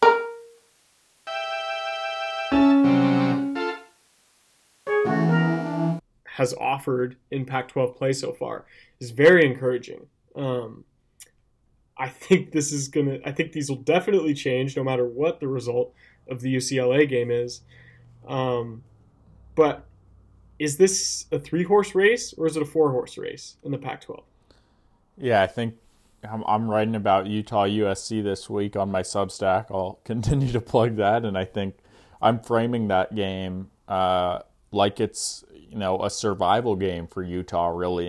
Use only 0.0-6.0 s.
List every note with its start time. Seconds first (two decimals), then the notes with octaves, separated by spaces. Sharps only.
0.02 A#4
1.27 E5 G5
2.52 C#4 E5 A5
2.84 C3 F#3 G3
3.55 F4 A4
4.87 G#4 C#5
5.05 C#3 E3 A3 F#4
5.29 B3 A#4
5.61 D4